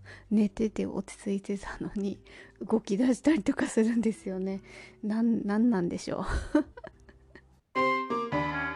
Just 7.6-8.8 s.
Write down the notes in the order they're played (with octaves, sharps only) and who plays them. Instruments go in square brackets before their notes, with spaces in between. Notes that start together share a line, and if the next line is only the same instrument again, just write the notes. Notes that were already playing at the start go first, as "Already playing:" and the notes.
[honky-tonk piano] C4 G4 C5 [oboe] C6
[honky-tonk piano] A#3 [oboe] D6
[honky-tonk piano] D#2 D4 D5 [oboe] B5
[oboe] C#4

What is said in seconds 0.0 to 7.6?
寝てて落ち着いてたのに動き出したりとかするんですよね。なん、なんでしょう